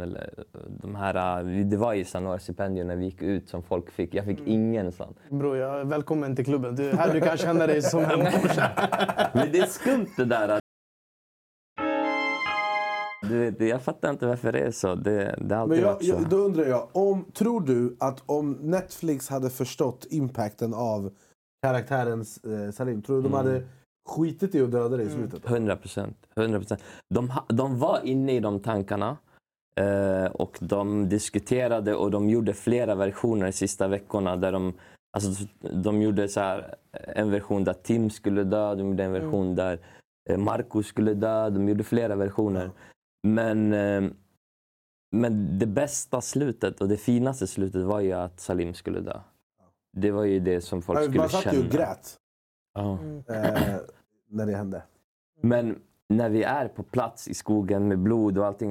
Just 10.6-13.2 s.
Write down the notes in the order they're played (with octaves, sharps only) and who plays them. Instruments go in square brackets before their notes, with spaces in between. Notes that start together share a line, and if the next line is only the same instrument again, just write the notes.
[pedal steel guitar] C#4 A4 [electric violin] D#4 C#5
[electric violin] C6
[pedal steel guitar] G#4 D#5 G#5